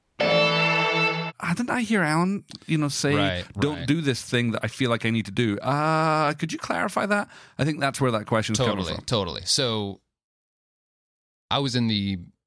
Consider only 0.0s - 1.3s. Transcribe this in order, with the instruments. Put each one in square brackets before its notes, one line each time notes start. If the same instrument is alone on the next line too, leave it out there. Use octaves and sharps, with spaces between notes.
[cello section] E3 [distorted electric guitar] A4 [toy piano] D5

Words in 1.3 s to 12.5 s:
didn't I hear Alan, you know, say, Right, "Don't right. do this thing that I feel like I need to do"? Uh could you clarify that? I think that's where that question's coming totally from. totally so i was in the